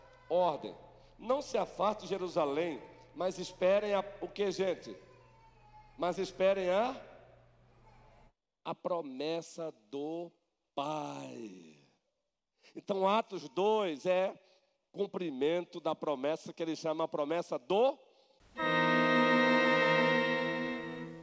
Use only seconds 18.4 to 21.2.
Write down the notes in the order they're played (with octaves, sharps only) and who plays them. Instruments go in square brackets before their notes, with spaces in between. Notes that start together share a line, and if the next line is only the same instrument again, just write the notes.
[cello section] E3 B3 [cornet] D#4 [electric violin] A#4 A#6 [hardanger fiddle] C5 E5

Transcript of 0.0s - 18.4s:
ordem: Não se afaste de Jerusalém, mas esperem a, o que, gente? Mas esperem a a promessa do Pai. Então, Atos 2 é cumprimento da promessa que ele chama a promessa do